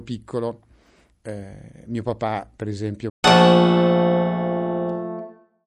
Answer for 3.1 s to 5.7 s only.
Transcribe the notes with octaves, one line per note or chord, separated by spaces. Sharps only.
A#1 F3 A3 F#5 D#6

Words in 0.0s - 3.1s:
piccolo, eh, mio papà, per esempio,